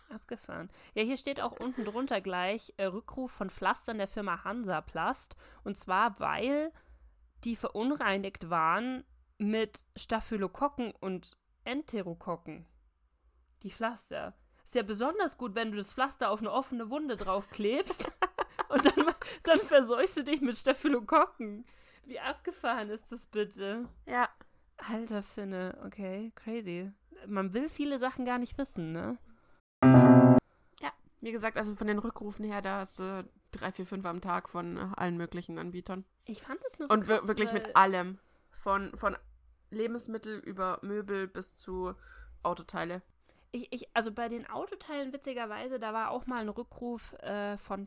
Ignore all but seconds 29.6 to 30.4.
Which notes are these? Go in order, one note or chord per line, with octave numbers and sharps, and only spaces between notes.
C3
B2
C3